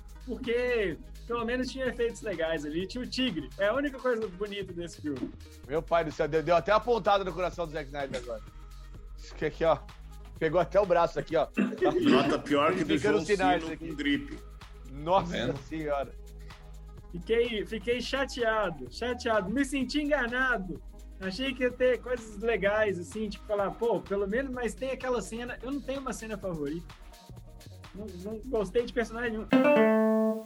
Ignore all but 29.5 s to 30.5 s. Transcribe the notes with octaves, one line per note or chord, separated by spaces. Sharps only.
C4
D4
A3